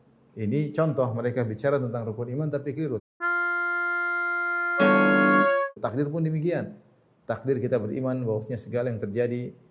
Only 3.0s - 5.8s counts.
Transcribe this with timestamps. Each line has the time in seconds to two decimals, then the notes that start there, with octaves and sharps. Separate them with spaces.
3.22 F4
4.80 E2 G2 D3 C#5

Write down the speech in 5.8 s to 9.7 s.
Takdir pun demikian. Takdir kita beriman bahwasanya segala yang terjadi